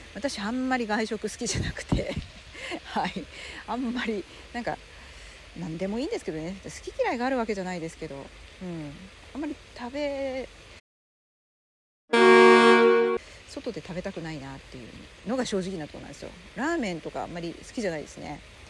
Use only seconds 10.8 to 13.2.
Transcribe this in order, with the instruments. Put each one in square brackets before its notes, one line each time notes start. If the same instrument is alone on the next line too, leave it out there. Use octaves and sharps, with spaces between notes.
[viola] D#3 F#4 [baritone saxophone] A#3